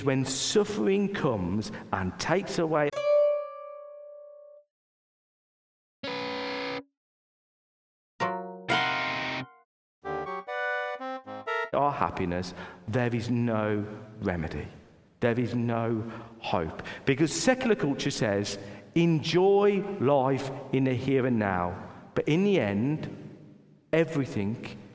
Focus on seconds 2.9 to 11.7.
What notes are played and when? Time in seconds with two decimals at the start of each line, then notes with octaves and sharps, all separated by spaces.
2.93 C#5 D5
6.04 C#4 B4
8.20 F#3 F4 A#4
8.70 C3 D#4 E4 A#4 F5 F#5 C6
10.04 D#2 D3 G4
10.26 F#3 G4 C#6
10.48 B4 D5 F#5
11.00 C4
11.26 G#2 C4
11.47 A4 A#4 E5 A#5